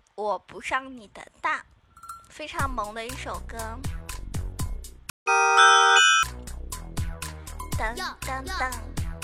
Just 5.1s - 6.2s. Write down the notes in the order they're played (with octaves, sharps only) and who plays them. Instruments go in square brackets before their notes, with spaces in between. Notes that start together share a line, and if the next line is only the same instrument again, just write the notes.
[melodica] G4 A#4 D#6 [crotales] D#7
[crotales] E6 F#6 G6
D#7 F#7